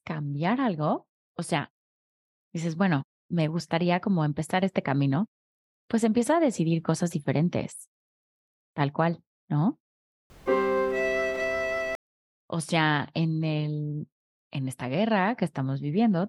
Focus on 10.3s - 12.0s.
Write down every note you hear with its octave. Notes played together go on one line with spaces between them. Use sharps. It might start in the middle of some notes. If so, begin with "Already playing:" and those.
G3 C4 G4 C5
E5
E5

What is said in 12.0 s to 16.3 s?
O sea, en el, en esta guerra que estamos viviendo,